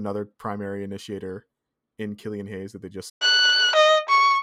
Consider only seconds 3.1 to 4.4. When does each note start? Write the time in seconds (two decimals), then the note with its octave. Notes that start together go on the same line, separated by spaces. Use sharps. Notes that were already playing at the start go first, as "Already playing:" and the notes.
3.22 F#6
3.75 D#5
4.09 C#6